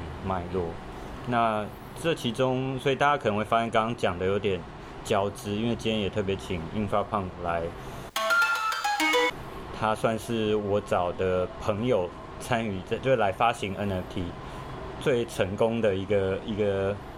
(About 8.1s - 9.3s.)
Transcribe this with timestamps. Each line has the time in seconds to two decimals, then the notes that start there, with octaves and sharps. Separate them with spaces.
8.16 A3
8.30 F6
8.42 A5
8.55 E6
8.72 G6
8.84 G#5
9.00 D#4
9.13 B4